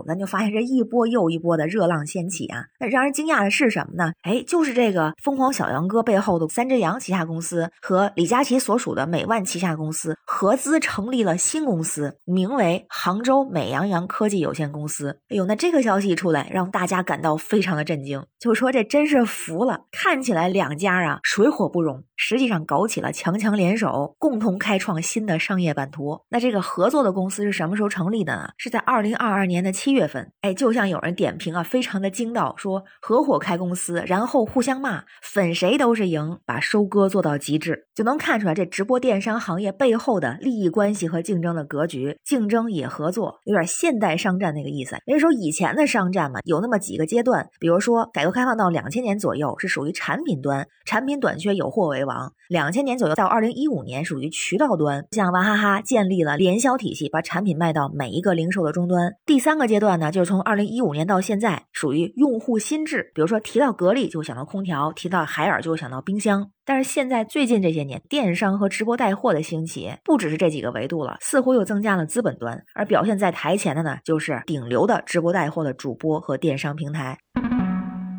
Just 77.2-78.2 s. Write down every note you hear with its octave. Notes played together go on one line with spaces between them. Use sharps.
B3
A#3
B3
F#3